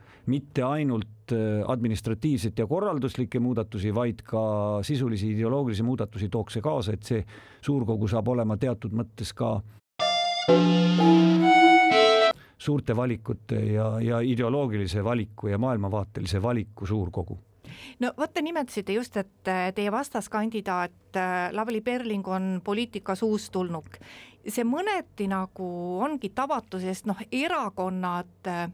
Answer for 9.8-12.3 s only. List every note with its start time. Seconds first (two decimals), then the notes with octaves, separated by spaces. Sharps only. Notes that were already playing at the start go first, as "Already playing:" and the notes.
10.00 D#5 F5 D6
10.48 F3 D4 F#4 B4
10.98 E4 A#4 G#5
11.42 F#5
11.92 C4 A4 E5